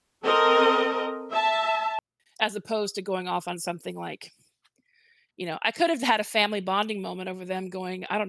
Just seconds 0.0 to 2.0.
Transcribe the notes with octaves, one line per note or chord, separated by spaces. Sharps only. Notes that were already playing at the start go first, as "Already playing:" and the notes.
C4 A4 A#4 D#5
E5 A5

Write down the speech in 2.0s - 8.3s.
as opposed to going off on something like you know, I could have had a family bonding moment over them going, I don't